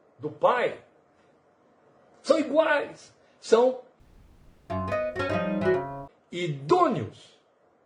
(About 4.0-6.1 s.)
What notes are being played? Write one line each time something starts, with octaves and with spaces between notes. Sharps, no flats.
F#2 F4
B3 D#5
C#4 F#4
F3 G3 D#4
E3 D4 F#4
C#3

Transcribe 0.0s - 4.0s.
do Pai. São iguais, são